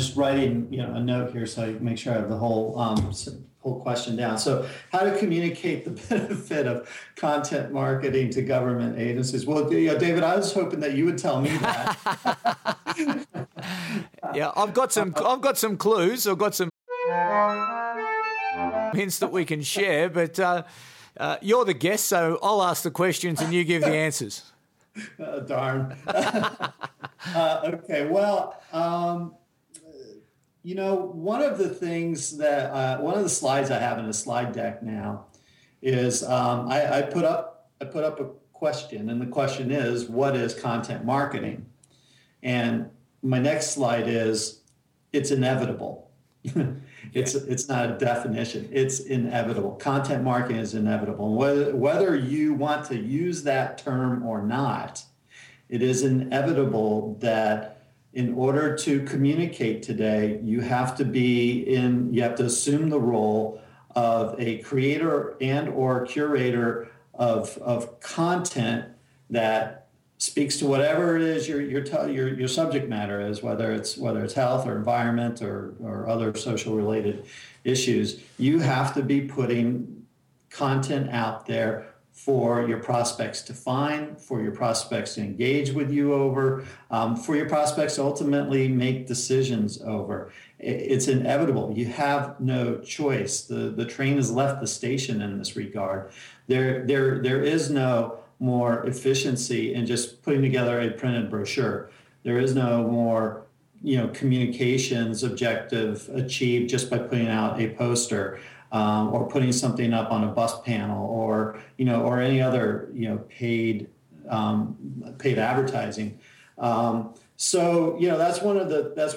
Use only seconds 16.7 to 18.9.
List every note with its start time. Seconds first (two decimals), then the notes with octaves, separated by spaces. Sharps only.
16.90 B4
17.05 F3
17.27 G#3
17.48 E6
17.66 A#3
17.96 A4
18.22 A5
18.38 G5
18.51 F2
18.71 A3